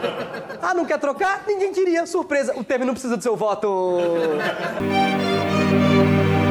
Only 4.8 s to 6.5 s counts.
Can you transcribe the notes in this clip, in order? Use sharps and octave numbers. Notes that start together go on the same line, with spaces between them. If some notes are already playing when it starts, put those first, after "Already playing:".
Already playing: G2 D#3 G3 B3
G5
F5
D#5
D5
G5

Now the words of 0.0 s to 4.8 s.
Ah, não quer trocar? Ninguém queria. Surpresa, o Temer não precisa do seu voto.